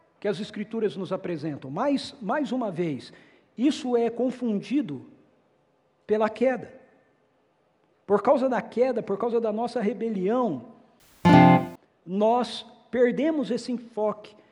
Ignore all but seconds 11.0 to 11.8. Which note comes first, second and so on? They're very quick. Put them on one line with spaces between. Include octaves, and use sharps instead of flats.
F3 D4 C3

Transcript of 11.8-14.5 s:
nós perdemos esse enfoque